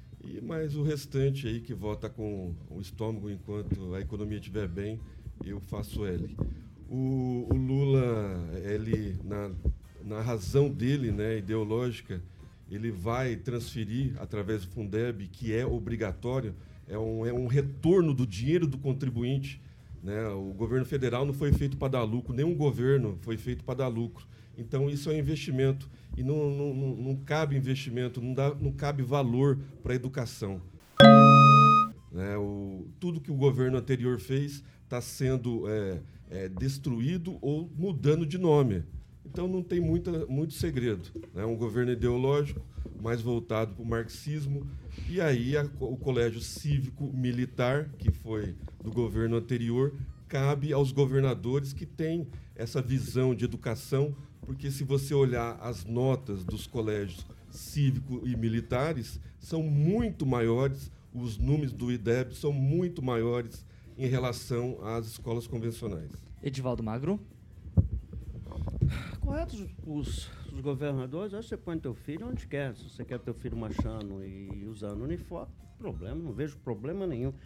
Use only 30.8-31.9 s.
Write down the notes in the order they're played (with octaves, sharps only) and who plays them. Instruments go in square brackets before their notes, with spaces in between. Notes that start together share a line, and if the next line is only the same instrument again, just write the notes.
[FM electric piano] C#3 A3 [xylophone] C#5 F5 [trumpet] D#6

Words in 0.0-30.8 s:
e mais o restante aí que vota com o estômago enquanto a economia estiver bem, eu faço L. O, o Lula, ele, na, na razão dele, né, ideológica, ele vai transferir através do Fundeb, que é obrigatório, é um, é um retorno do dinheiro do contribuinte. Né? O governo federal não foi feito para dar lucro, nenhum governo foi feito para dar lucro. Então, isso é investimento. E não, não, não, não cabe investimento, não, dá, não cabe valor para a educação.